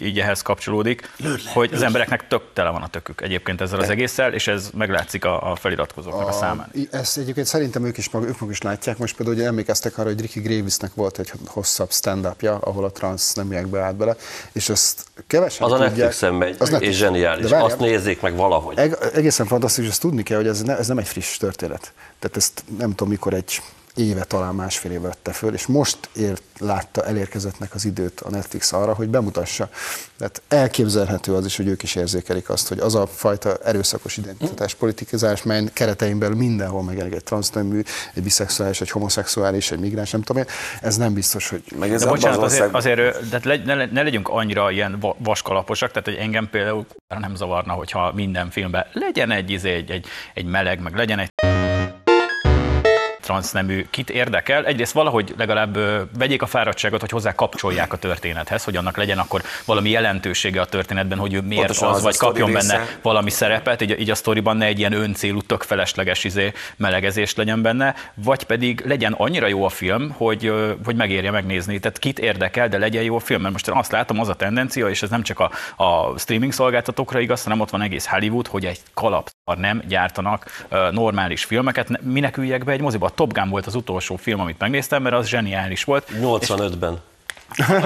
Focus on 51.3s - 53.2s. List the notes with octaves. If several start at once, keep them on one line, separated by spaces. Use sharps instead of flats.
F#2 D#5
F4 A#4 A5
G#6
D2 B2
A4 E5 A#6